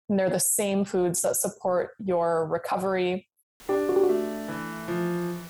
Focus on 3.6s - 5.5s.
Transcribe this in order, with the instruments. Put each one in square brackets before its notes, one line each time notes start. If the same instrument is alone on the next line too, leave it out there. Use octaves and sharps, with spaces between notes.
[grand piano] D4 [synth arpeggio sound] G4
[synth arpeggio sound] F#4
G4
F#4
[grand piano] A3
E3
F3